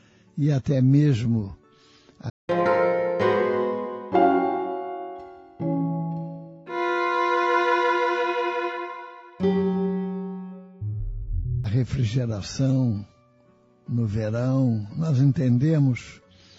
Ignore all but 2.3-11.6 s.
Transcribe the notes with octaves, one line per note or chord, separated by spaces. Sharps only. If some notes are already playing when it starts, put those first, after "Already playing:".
F3 G#3
A4 A#4
G#3 B3 F#4 C5
C#4 E4 F#4 F5 G5
E3 C#4
F4 B4
F#3 G4
G#2
D1
E1
F2
B2